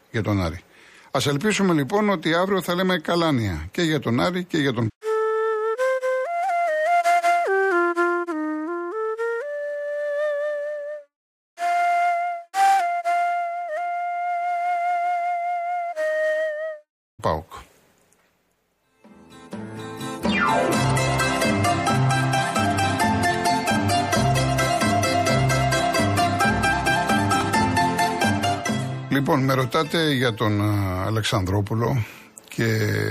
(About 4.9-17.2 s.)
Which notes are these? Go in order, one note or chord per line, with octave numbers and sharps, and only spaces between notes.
A4
C5
C5
F5
G5
F5
D#5
F5
F5
F5
G4
F4
F4
F4
D#4
F4
A4
A#4
D5
F5
G5
F5
F5
D#5
F5
D#5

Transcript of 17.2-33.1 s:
Πάουκ. Λοιπόν, με ρωτάτε για τον Αλεξανδρόπουλο και